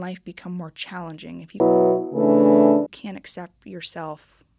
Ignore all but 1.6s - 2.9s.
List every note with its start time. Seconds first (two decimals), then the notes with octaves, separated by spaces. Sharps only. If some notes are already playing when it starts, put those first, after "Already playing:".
Already playing: B2 F#3 B3 E4
2.12 C#3 E3 A3 D4